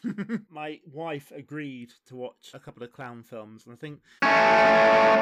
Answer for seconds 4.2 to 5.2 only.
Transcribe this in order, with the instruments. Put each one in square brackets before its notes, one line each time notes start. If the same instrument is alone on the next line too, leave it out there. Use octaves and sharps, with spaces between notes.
[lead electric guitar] A3 C#4